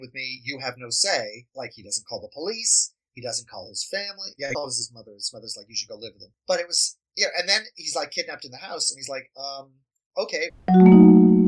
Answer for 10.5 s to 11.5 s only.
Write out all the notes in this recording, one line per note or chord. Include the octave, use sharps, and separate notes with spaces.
F#3
F#4
A3
A#3
D#4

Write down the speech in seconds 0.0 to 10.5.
with me, you have no say. Like, he doesn't call the police, he doesn't call his family. Yeah, he calls his mother. His mother's like, You should go live with him. But it was, yeah, and then he's like kidnapped in the house, and he's like, Um, okay,